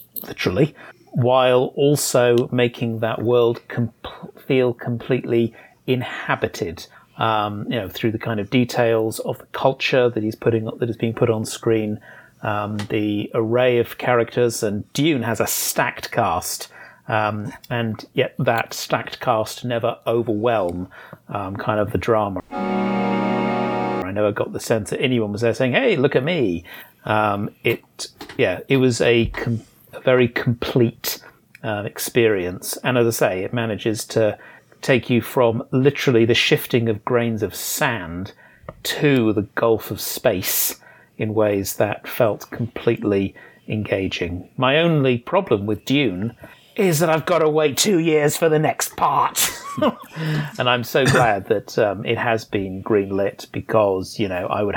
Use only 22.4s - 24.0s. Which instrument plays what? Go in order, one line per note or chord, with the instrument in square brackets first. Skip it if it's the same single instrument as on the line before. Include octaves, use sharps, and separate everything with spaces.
[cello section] B2 G3 A#3 D#4 F#4 [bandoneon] B3 C#4